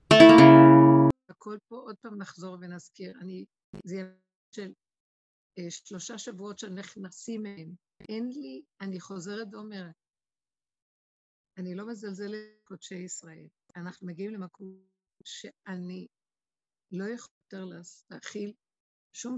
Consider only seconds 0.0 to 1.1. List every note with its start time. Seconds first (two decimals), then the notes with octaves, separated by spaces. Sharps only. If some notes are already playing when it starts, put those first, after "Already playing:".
0.11 A3
0.20 E4
0.29 A#3
0.38 C#3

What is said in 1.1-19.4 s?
הכל פה, עוד פעם נחזור ונזכיר, אני, זה של אה, שלושה שבועות שנכנסים מהם. אין לי, אני חוזרת ואומרת, אני לא מזלזלת בקודשי ישראל. אנחנו מגיעים למקום שאני לא יכול יותר להכיל שום